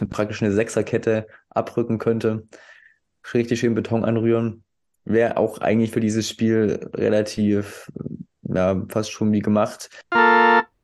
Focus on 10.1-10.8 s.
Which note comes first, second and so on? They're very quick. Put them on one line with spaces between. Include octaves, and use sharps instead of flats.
F4 A#3 A4